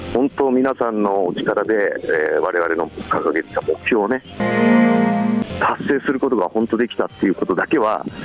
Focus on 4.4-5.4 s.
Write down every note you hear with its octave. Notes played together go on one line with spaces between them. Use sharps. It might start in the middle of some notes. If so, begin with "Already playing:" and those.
Already playing: A#2 F3 G#3
A#3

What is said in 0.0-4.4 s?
本当、皆さんのお力で、えー、我々の掲げてた目標をね、